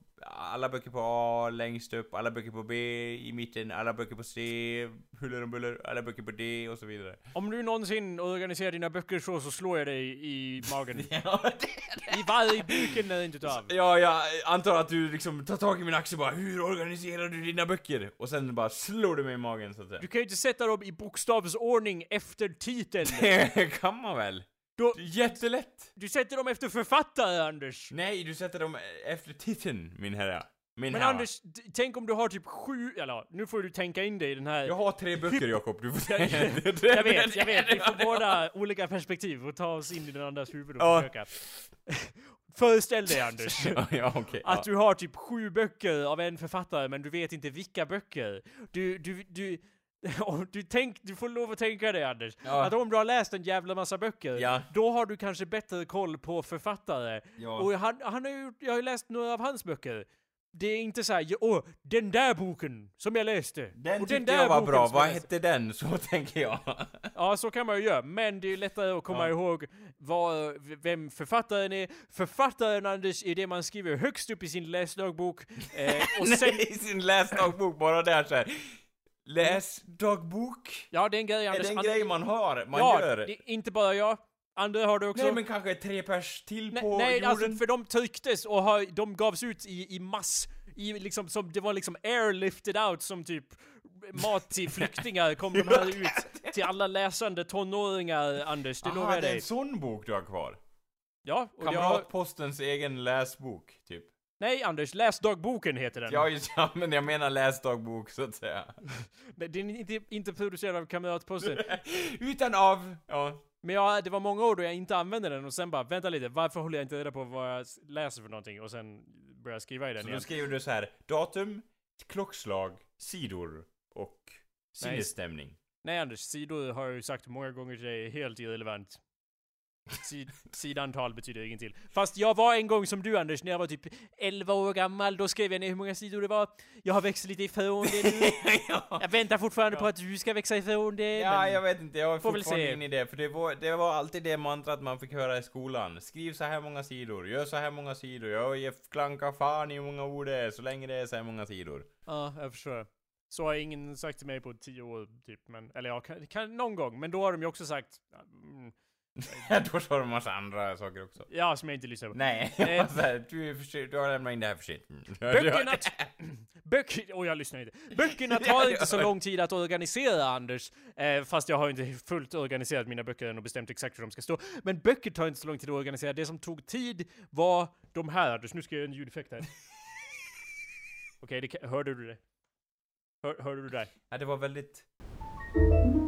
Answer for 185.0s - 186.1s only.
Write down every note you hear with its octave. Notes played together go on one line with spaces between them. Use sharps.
A5
C#6 A#6
A1 E2 D#4 E4 A4 A#6
G1 E2 B4 D5 E5 E7
B3 C#4
D#4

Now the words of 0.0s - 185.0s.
alla böcker på A längst upp, alla böcker på B i mitten, alla böcker på C, huller om buller, alla böcker på D och så vidare. Om du någonsin organiserar dina böcker så, så slår jag dig i magen. Ja, det I varje boken när det inte tar av. Ja, jag antar att du liksom tar tag i min axel bara Hur organiserar du dina böcker? Och sen bara slår du mig i magen så att säga. Du kan ju inte sätta dem i bokstavsordning efter titeln. Det kan man väl? Då, Jättelätt! du sätter dem efter författare, Anders. Nej, du sätter dem efter titeln, min herre. Min Men herre. Anders, tänk om du har typ sju, eller nu får du tänka in dig i den här... Jag har tre böcker, Jakob. Du får Jag, jag vet, jag vet. Vi får båda olika perspektiv och ta oss in i den andras huvud och Ja. försöka. Föreställ dig Anders. Ja, okej. Att ja. du har typ sju böcker av en författare men du vet inte vilka böcker. Du, du, du, du, tänk, du får lov att tänka dig Anders, Ja. att om du har läst en jävla massa böcker, Ja. då har du kanske bättre koll på författare. Ja. Och han, han har ju, jag har ju läst några av hans böcker. Det är inte såhär, åh, den där boken som jag läste. Den och tyckte jag var bra, vad läste." hette den? Så tänker jag. Ja, så kan man ju göra, men det är lättare att komma Ja. ihåg vad, vem författaren är. Författaren, Anders, är det man skriver högst upp i sin läsdagbok. Eh, och sen, Nej, i sin läsdagbok bara där såhär. Läsdagbok? ja, det är en grej, Är Anders. det en And- grej man har? Man ja, gör? det är inte bara jag. Andra har det också. Nej men kanske tre pers till Nej, på nej jorden? alltså för de trycktes och har, de gavs ut i, i mass, i liksom som, det var liksom airlifted out som typ mat till flyktingar kom de här ut till alla läsande tonåringar Anders, det lovar jag det är en dig. sån bok du har kvar? Ja, och jag, Kamratpostens egen läsbok, typ. Nej Anders, läs dagboken heter den. Ja, just ja, men jag menar läsdagbok så att säga. Men Den är inte, inte producerad av Kamratposten. Utan av, ja. Men ja, det var många år då jag inte använde den och sen bara, vänta lite, varför håller jag inte reda på vad jag läser för någonting? Och sen började jag skriva i den Så igen. då skriver du så här: datum, klockslag, sidor och sinnesstämning. Nej Anders, sidor har jag ju sagt många gånger till dig är helt irrelevant. Sid, sidantal betyder ingenting. Fast jag var en gång som du Anders, när jag var typ 11 år gammal, då skrev jag ner hur många sidor det var. Jag har växt lite ifrån det nu. ja. Jag väntar fortfarande på att du ska växa ifrån det. Ja, jag vet inte, jag väl fortfarande se. ingen idé, för det var, det var alltid det mantrat man fick höra i skolan. Skriv så här många sidor, gör så här många sidor, jag ger klanka fan i hur många ord det är, så länge det är så här många sidor. Ja, jag förstår. Så har ingen sagt till mig på 10 år, typ. Men, eller ja, kan, kan, någon gång. Men då har de ju också sagt... mm, Då sa de en massa andra saker också. Ja, som jag inte lyssnar på. Nej, Eh. jag var så här, du, är för, sent- du har lämnat in det här för sent. Mm. Böckerna... Böcker... Oj, jag lyssnar inte. Böckerna tar inte så lång tid att organisera, Anders. Eh, fast jag har inte fullt organiserat mina böcker än och bestämt exakt hur de ska stå. Men böcker tar inte så lång tid att organisera. Det som tog tid var de här, Anders. Nu ska jag göra en ljudeffekt här. Okej, kan- hörde du det? Hör, hörde du det? Ja, det var väldigt...